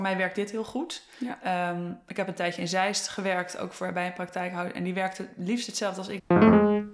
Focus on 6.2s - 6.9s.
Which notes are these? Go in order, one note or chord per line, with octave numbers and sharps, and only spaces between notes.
F3
G#2
A3
F2
G#3